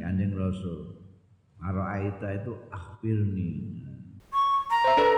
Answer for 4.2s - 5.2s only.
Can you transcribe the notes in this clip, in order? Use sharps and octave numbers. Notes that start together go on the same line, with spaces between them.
C#6
A#5
C5 E5
D4 A4 B4